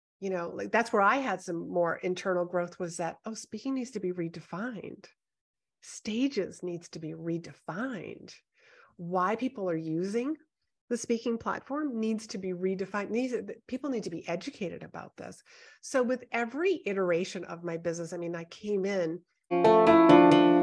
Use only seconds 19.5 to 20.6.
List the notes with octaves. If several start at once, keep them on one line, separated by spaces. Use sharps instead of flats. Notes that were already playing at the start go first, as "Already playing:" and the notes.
Already playing: F3 C#4
A3 A4
A3 E4
F3 D4
F3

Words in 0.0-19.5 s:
you know like that's where i had some more internal growth was that oh speaking needs to be redefined stages needs to be redefined. Why people are using the speaking platform needs to be redefined. Needs people need to be educated about this. So with every iteration of my business i mean i came in